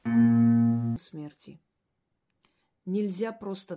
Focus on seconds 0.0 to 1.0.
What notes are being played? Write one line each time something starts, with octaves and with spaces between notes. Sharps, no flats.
A#2